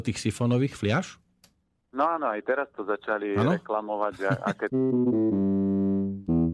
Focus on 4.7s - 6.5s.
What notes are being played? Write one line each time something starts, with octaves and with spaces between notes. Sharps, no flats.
C3
B2
B2
A2
G2
E2